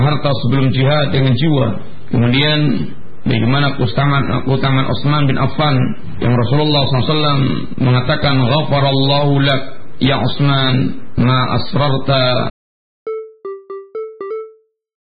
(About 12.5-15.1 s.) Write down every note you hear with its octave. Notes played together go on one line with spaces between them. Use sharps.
A4
G4
G4
A4
G4
A4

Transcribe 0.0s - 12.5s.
harta sebelum jihad dengan jiwa. Kemudian Bagaimana keutamaan keutamaan Utsman bin Affan yang Rasulullah SAW mengatakan ghafarallahu lak ya Utsman ma